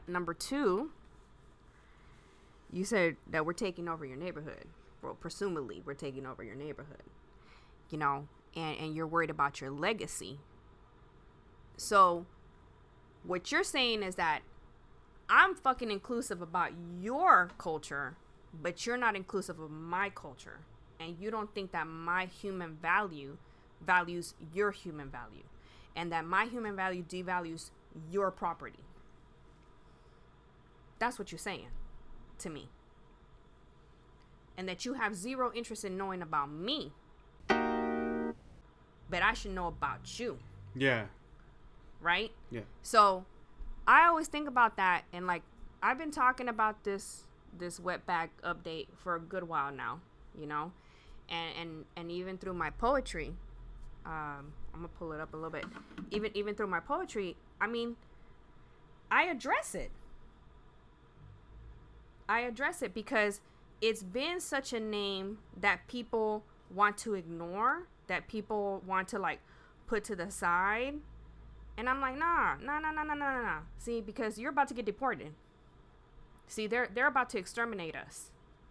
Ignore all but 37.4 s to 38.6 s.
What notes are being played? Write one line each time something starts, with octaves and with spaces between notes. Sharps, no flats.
A#3 D#4 F#4 G4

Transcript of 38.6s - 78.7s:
but I should know about you, Yeah. right? Yeah. So I always think about that and like I've been talking about this this wetback update for a good while now, you know, and and and even through my poetry, um, I'm gonna pull it up a little bit. Even even through my poetry, I mean, I address it. I address it because it's been such a name that people want to ignore, that people want to like put to the side. And I'm like, nah, nah, nah, nah, nah, nah, nah. See, because you're about to get deported. See, they're they're about to exterminate us.